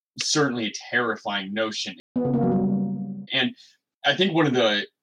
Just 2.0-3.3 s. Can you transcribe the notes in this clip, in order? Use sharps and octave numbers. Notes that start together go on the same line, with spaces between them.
B3
C#3
A#3
F#3
G3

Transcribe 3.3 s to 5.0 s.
And I think one of the